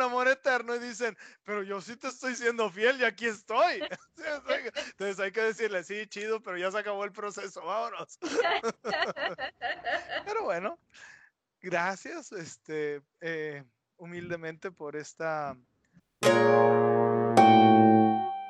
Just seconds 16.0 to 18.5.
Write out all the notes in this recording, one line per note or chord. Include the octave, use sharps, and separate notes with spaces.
A#2 G#3 A#4 C#5
A2 F#4 G5